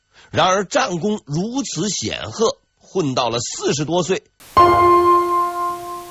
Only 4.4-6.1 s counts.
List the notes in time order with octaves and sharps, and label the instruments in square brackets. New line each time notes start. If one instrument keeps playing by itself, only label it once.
[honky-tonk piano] F4 C6